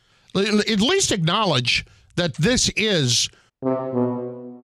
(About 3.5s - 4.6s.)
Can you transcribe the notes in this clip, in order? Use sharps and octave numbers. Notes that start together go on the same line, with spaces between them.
C3
B2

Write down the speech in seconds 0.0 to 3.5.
At least acknowledge– that this is